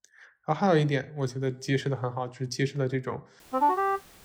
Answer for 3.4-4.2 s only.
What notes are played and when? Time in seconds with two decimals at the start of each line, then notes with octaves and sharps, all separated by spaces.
3.53 C4
3.61 D4
3.69 F#4
3.77 G4